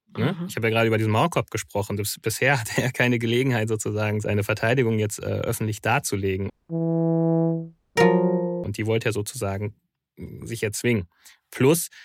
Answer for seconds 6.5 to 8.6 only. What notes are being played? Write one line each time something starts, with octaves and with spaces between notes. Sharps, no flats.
E3
F3 F#3 A#4